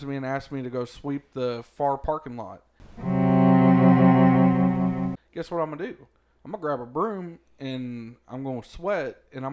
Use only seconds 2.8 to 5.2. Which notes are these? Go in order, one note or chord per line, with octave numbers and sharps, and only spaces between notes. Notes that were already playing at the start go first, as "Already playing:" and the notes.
C3 F#3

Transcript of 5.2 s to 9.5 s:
guess what I'm gonna do? I'm gonna grab a broom and I'm gonna sweat and I'm